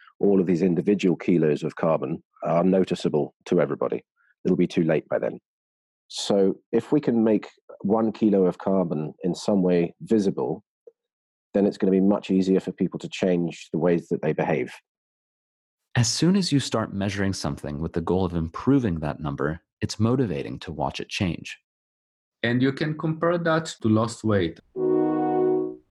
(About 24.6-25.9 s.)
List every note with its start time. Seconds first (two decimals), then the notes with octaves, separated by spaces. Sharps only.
24.75 D#3 B3 D#4 F#4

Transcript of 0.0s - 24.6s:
all of these individual kilos of carbon are noticeable to everybody. It'll be too late by then. So, if we can make one kilo of carbon in some way visible, then it's going to be much easier for people to change the ways that they behave. As soon as you start measuring something with the goal of improving that number, it's motivating to watch it change. And you can compare that to lost weight.